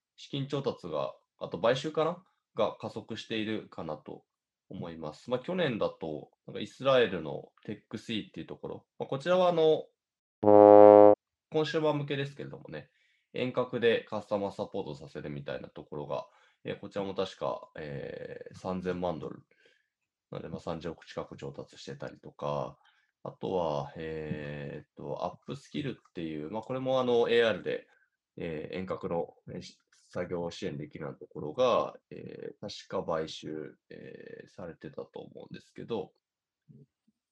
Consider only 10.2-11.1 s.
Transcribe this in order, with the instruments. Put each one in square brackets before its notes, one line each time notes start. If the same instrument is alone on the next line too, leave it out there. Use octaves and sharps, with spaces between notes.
[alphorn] G#2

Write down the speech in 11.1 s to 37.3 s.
コンシューマー向けですけれどもね、遠隔でカスタマーサポートさせるみたいなところが、えーこちらも確か、えー3000万ドル なので、まあ、30億近く調達してたりとか、あとは、えーっと、アップスキルっていう、まあ、これもあの AR で、えー遠隔の作業を支援できるようなところが、えー確か買収、えーされてたと思うんですけど、